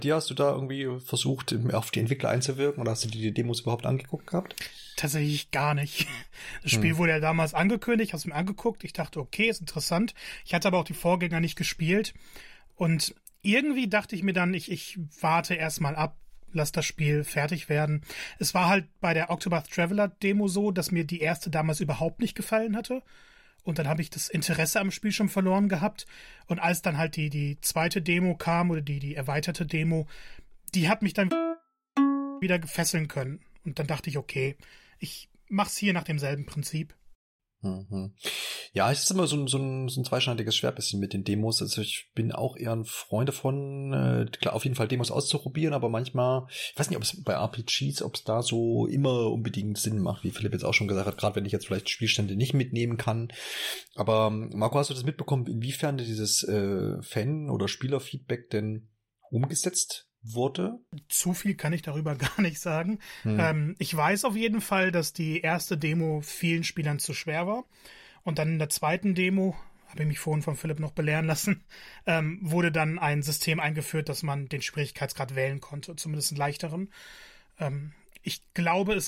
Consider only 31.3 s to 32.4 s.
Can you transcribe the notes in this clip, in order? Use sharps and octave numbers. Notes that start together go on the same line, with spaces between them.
E4
C#4